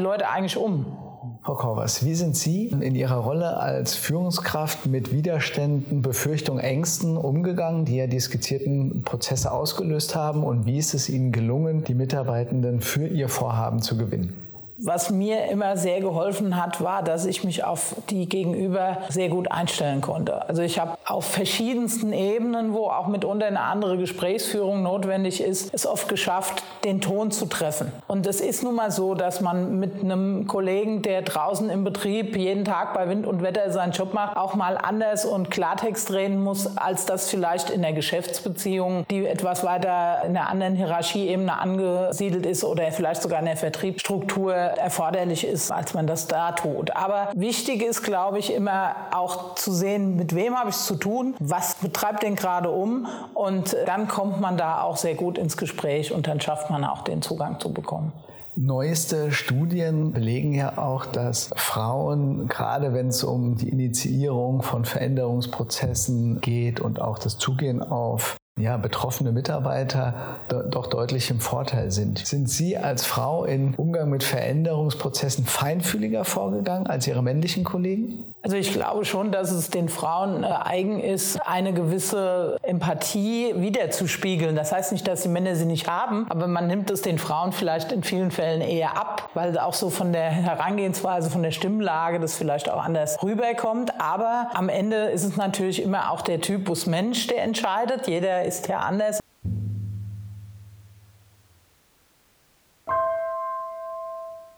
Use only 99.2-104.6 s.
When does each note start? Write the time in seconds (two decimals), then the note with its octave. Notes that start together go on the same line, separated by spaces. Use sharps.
99.44 F2 G#2 F#3 A#3
102.87 E5 C6 G6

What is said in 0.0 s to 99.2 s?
Leute eigentlich um. Frau Korvers, wie sind Sie in Ihrer Rolle als Führungskraft mit Widerständen, Befürchtungen, Ängsten umgegangen, die ja die skizzierten Prozesse ausgelöst haben? Und wie ist es Ihnen gelungen, die Mitarbeitenden für Ihr Vorhaben zu gewinnen? Was mir immer sehr geholfen hat, war, dass ich mich auf die Gegenüber sehr gut einstellen konnte. Also ich habe auf verschiedensten Ebenen, wo auch mitunter eine andere Gesprächsführung notwendig ist, es oft geschafft, den Ton zu treffen. Und es ist nun mal so, dass man mit einem Kollegen, der draußen im Betrieb jeden Tag bei Wind und Wetter seinen Job macht, auch mal anders und Klartext reden muss, als das vielleicht in der Geschäftsbeziehung, die etwas weiter in einer anderen Hierarchieebene angesiedelt ist oder vielleicht sogar in der Vertriebsstruktur erforderlich ist, als man das da tut. Aber wichtig ist, glaube ich, immer auch zu sehen, mit wem habe ich es zu tun, was betreibt den gerade um und dann kommt man da auch sehr gut ins Gespräch und dann schafft man auch den Zugang zu bekommen. Neueste Studien belegen ja auch, dass Frauen, gerade wenn es um die Initiierung von Veränderungsprozessen geht und auch das Zugehen auf ja, betroffene Mitarbeiter doch deutlich im Vorteil sind. Sind Sie als Frau im Umgang mit Veränderungsprozessen feinfühliger vorgegangen als Ihre männlichen Kollegen? Also ich glaube schon, dass es den Frauen äh, eigen ist, eine gewisse Empathie wiederzuspiegeln. Das heißt nicht, dass die Männer sie nicht haben, aber man nimmt es den Frauen vielleicht in vielen Fällen eher ab, weil auch so von der Herangehensweise, von der Stimmlage das vielleicht auch anders rüberkommt. Aber am Ende ist es natürlich immer auch der Typus Mensch, der entscheidet. Jeder ist ja anders